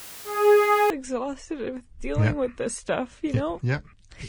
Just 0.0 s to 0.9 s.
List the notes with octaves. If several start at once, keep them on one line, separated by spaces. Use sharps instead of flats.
G#4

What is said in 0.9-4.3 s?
exhausted with dealing Yeah. with this stuff, you know? Yep.